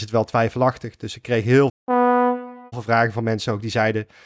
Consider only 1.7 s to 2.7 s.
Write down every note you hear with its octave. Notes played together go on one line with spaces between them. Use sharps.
B3